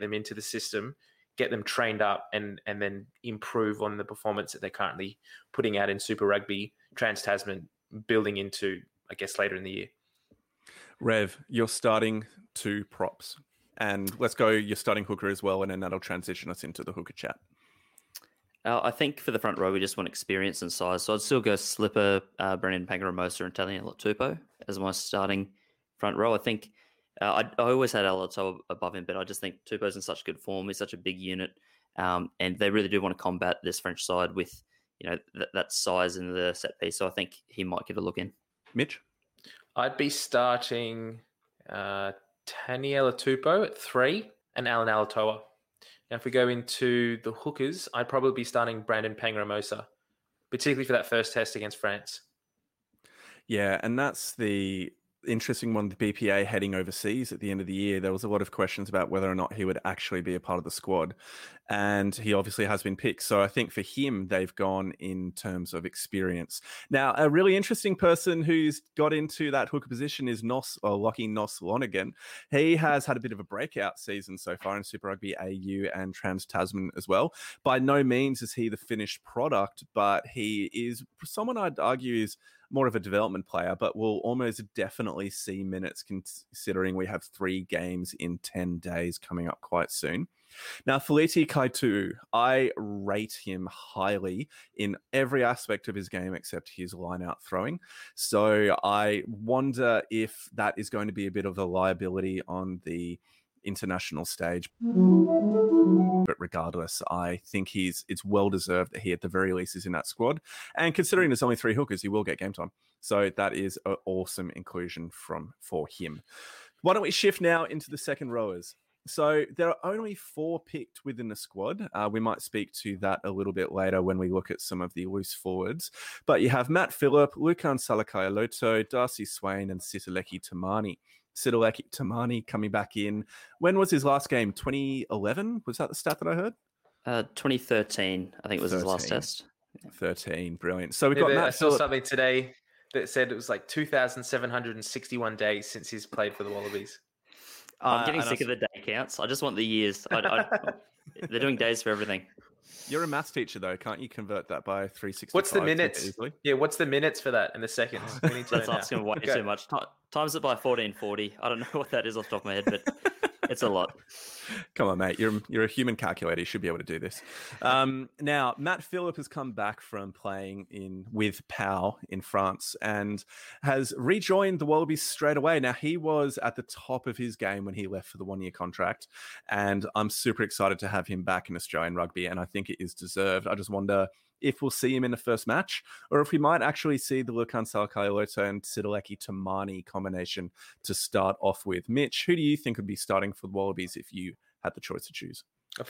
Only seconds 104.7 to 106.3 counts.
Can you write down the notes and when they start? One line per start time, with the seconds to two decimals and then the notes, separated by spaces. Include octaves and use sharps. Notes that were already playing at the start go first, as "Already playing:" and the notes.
104.81 A#3
104.94 F#3
105.10 E4
105.26 E5
105.41 G#3
105.52 A4
105.70 E4
105.84 F#3
105.98 F#5
106.11 F#3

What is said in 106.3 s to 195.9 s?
But regardless, I think he's it's well deserved that he at the very least is in that squad. And considering there's only three hookers, he will get game time. So that is an awesome inclusion from for him. Why don't we shift now into the second rowers? So there are only four picked within the squad. Uh, we might speak to that a little bit later when we look at some of the loose forwards. But you have Matt Philip, Lukhan Salakaia-Loto, Darcy Swain, and Sitaleki Timani. Sitaleki Timani coming back in. When was his last game? 2011? Was that the stat that I heard? Uh, 2013, I think it was 13. his last test. 13, brilliant. So we've got Matt I saw Philip. something today that said it was like 2,761 days since he's played for the Wallabies. I'm getting sick of the day counts. I just want the years. I, I, they're doing days for everything. You're a maths teacher, though. Can't you convert that by 365? What's the minutes? Yeah, what's the minutes for that and the seconds? That's asking way okay. too much. Times it by 1440. I don't know what that is off the top of my head, but it's a lot. Come on, mate. You're you're a human calculator. You should be able to do this. Um, now, Matt Philip has come back from playing in with Pau in France and has rejoined the Wallabies straight away. Now, he was at the top of his game when he left for the one year contract, and I'm super excited to have him back in Australian rugby. And I think it is deserved. I just wonder if we'll see him in the first match, or if we might actually see the Lukhan Salakaia-Loto and Sitaleki Timani combination to start off with. Mitch, who do you think would be starting for the Wallabies if you had the choice to choose? If